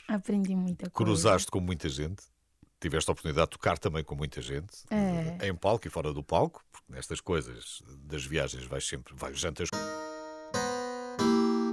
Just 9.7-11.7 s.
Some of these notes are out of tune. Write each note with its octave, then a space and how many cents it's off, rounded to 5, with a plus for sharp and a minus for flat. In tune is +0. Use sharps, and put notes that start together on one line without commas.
D#4 +5 A#4 +0
B3 +0 C5 +15 A#5 +5
A#3 -10 E4 +0 G4 +0